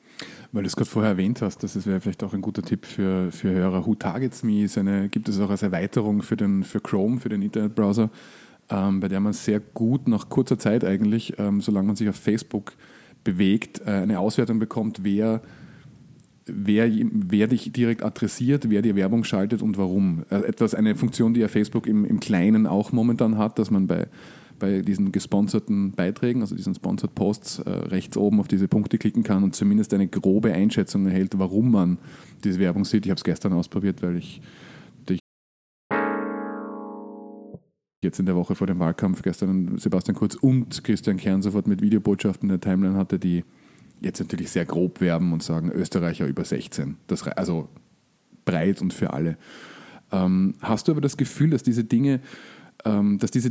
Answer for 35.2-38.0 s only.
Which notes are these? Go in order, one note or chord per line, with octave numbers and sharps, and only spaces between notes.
G#3 A#3 C#4 D#4 A4